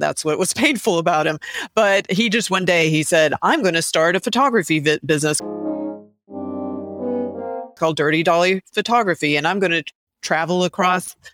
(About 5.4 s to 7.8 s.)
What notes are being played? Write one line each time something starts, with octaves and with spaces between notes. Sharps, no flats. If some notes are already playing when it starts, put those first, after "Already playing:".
Already playing: G#2 F3 G#3
C#4 D#4
F#2 D#3 G3 C4 D4
B3 C#4
A#3 C4